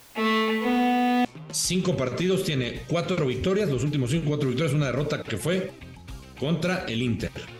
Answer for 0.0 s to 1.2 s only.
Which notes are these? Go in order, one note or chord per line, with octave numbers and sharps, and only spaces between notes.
A3
B3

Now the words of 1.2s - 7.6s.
cinco partidos, tiene cuatro victorias, los últimos cinco, cuatro victorias, una derrota que fue contra el Inter,